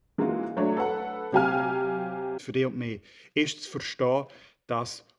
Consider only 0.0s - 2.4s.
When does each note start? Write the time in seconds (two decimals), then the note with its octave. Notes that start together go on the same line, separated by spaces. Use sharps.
0.18 E3 G#3 A#3 F4 F#4
0.57 F#3 A3 D4 F#4 A4 C#5
0.77 A4 B4 F#5
1.32 C3 F#3 G4 F5 G#5 F6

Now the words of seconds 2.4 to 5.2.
für dich und mich, ist zu verstehen, dass